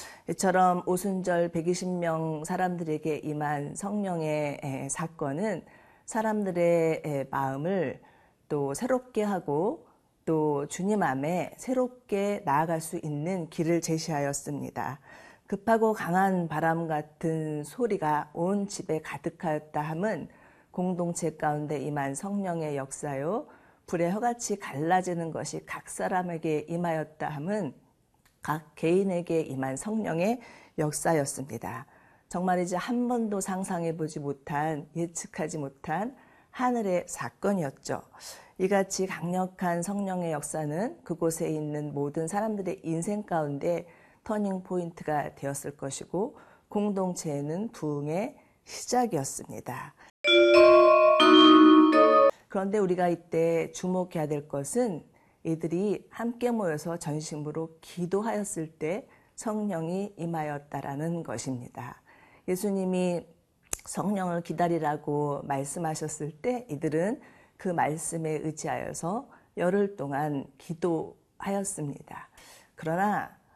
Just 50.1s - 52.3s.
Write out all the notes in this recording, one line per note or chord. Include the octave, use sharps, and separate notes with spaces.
F4 D5
D#5 E5 C6 C#6
A#3 D#4 E4 F#4 C#6 D#6
A4 C#5 D#5 C#6 D#6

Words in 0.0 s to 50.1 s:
이처럼 오순절 120명 사람들에게 임한 성령의 사건은 사람들의 마음을 또 새롭게 하고 또 주님 안에 새롭게 나아갈 수 있는 길을 제시하였습니다. 급하고 강한 바람 같은 소리가 온 집에 가득하였다 함은 공동체 가운데 임한 성령의 역사요. 불의 혀같이 갈라지는 것이 각 사람에게 임하였다 함은 각 개인에게 임한 성령의 역사였습니다. 정말 이제 한 번도 상상해 보지 못한 예측하지 못한 하늘의 사건이었죠. 이같이 강력한 성령의 역사는 그곳에 있는 모든 사람들의 인생 가운데 터닝 포인트가 되었을 것이고 공동체에는 부흥의 시작이었습니다.